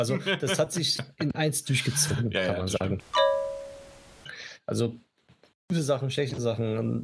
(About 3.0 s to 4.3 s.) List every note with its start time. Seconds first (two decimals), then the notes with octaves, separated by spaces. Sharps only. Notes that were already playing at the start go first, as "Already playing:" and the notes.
3.14 C#5 D#5 B5 D6